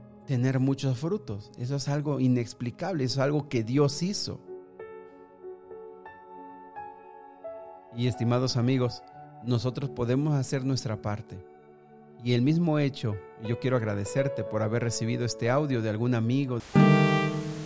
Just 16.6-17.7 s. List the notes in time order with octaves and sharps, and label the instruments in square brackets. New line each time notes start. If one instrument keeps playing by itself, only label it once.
[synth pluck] D3 G3 A#3 [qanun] D#3 A3 [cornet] G4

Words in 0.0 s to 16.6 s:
tener muchos frutos. Eso es algo inexplicable, eso es algo que Dios hizo. Y estimados amigos, nosotros podemos hacer nuestra parte. Y el mismo hecho, yo quiero agradecerte por haber recibido este audio de algún amigo,